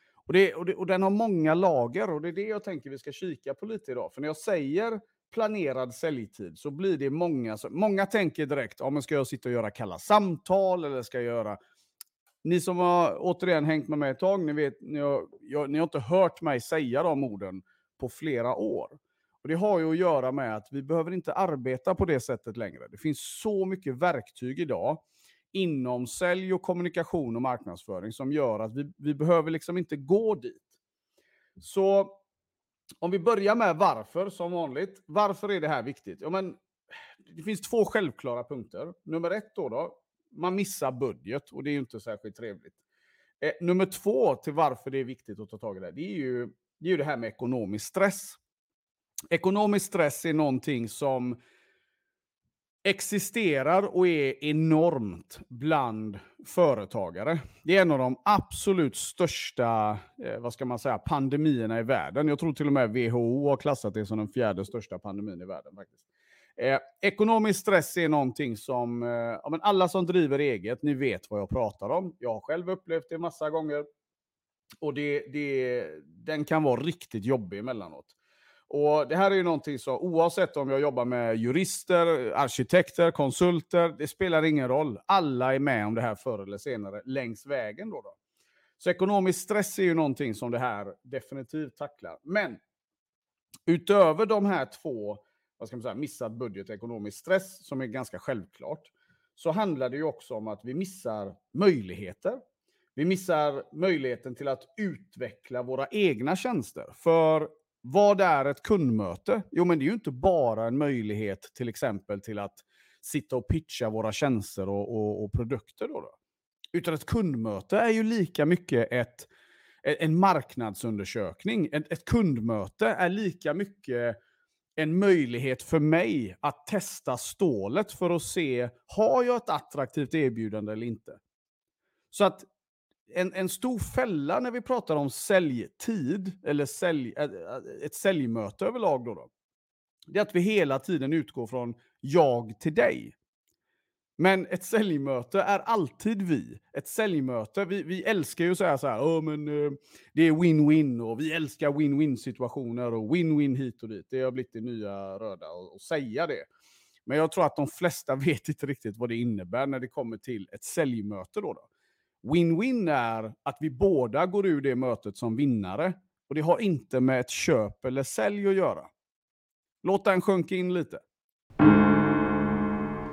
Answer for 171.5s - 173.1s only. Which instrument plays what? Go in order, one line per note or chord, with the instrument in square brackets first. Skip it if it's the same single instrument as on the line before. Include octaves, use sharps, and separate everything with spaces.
[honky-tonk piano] D2 G#2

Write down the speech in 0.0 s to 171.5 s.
Och, det, och, det, och den har många lager och det är det jag tänker vi ska kika på lite idag. För när jag säger planerad säljtid så blir det många, många tänker direkt, ja, men ska jag sitta och göra kalla samtal eller ska jag göra... Ni som har återigen hängt med mig ett tag, ni, vet, ni, har, jag, ni har inte hört mig säga de orden på flera år. Och Det har ju att göra med att vi behöver inte arbeta på det sättet längre. Det finns så mycket verktyg idag inom sälj och kommunikation och marknadsföring som gör att vi, vi behöver liksom inte gå dit. Så om vi börjar med varför, som vanligt. Varför är det här viktigt? Ja, men, det finns två självklara punkter. Nummer ett då, då man missar budget och det är ju inte särskilt trevligt. Eh, nummer två till varför det är viktigt att ta tag i det, det är ju det, är ju det här med ekonomisk stress. Ekonomisk stress är någonting som existerar och är enormt bland företagare. Det är en av de absolut största eh, vad ska man säga, pandemierna i världen. Jag tror till och med WHO har klassat det som den fjärde största pandemin i världen. faktiskt. Eh, ekonomisk stress är någonting som, eh, ja, men alla som driver eget, ni vet vad jag pratar om. Jag har själv upplevt det massa gånger. Och det, det, den kan vara riktigt jobbig emellanåt. Och Det här är ju någonting så oavsett om jag jobbar med jurister, arkitekter, konsulter, det spelar ingen roll. Alla är med om det här förr eller senare längs vägen. Då, då. Så ekonomisk stress är ju någonting som det här definitivt tacklar. Men utöver de här två, vad ska man säga, missad budget och ekonomisk stress, som är ganska självklart, så handlar det ju också om att vi missar möjligheter. Vi missar möjligheten till att utveckla våra egna tjänster. För vad är ett kundmöte? Jo, men det är ju inte bara en möjlighet till exempel till att sitta och pitcha våra tjänster och, och, och produkter. Då, då Utan ett kundmöte är ju lika mycket ett, e-, en marknadsundersökning. Ett, ett kundmöte är lika mycket en möjlighet för mig att testa stålet för att se, har jag ett attraktivt erbjudande eller inte? Så att en, en stor fälla när vi pratar om säljtid, eller sälj, äh, äh, ett säljmöte överlag, då, då, det är att vi hela tiden utgår från jag till dig. Men ett säljmöte är alltid vi. Ett säljmöte, vi, vi älskar ju att säga så här, oh, men, uh, det är win-win och vi älskar win-win situationer och win-win hit och dit. Det har blivit det nya röda att säga det. Men jag tror att de flesta vet inte riktigt vad det innebär när det kommer till ett säljmöte. Då, då. Win-win är att vi båda går ur det mötet som vinnare. Och det har inte med ett köp eller sälj att göra. Låt den sjunka in lite.